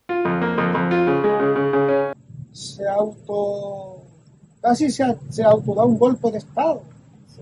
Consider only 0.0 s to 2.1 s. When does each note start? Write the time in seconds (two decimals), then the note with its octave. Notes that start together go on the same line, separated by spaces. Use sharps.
0.09 F4
0.25 F2
0.41 A#3
0.58 F2
0.75 F2
0.91 F4
1.07 C#3
1.24 G#3
1.40 C#3
1.56 C#3
1.73 C#3
1.88 C#4